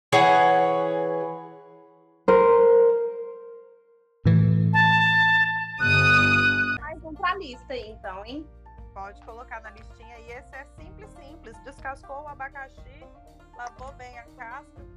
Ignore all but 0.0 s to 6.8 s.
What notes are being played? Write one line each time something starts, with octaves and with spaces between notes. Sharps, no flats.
E3 G#4 C#5 F#5
A#4 C5
A2 E3
A5
G1 D#6 F#6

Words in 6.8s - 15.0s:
faz um pra lista aí, então, hein? Pode colocar na listinha. E esse é simples, simples. Descascou o abacaxi, lavou bem a casca.